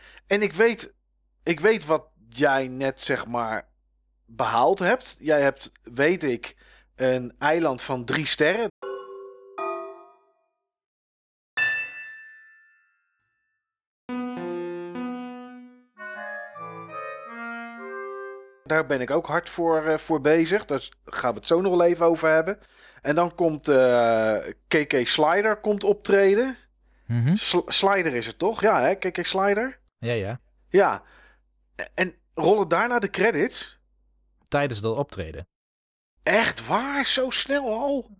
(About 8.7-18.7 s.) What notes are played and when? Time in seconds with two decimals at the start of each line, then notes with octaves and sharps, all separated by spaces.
8.82 G4 B4 C5 C6 C#6
9.58 F4 G4 E5 F5 A5 D#6
11.57 A6 E7
14.09 B3
14.37 F3
14.95 B3
15.97 G#3 F#4
16.15 D5 D#5 F5 G#5
16.54 A2 D3 E3 D6
16.88 A4 C5 C#5 D#5
17.28 A#3
17.78 G4 C5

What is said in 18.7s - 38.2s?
Daar ben ik ook hard voor, uh, voor bezig. Daar gaan we het zo nog wel even over hebben. En dan komt uh, eh, KK Slider komt optreden. Mm Slider is het toch? Ja, hè? KK Slider? Ja, ja. Ja. En rollen daarna de credits? Tijdens dat optreden. Echt waar? Zo snel al?